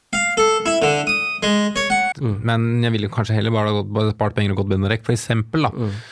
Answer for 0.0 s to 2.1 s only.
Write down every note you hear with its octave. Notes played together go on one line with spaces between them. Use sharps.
F5
A4
E4
D3
D#6
G#3
C#5
F#5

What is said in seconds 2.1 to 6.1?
Men jeg ville kanskje heller bare spart penger og gått Benedek, f.eks. da.